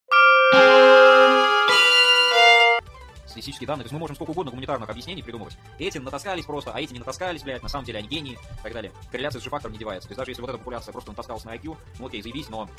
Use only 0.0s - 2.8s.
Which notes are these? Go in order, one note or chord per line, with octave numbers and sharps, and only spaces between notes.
C5 D6 F6 D7
C4 G#4 F6
B4 F6 B6 F#7
A#4 F5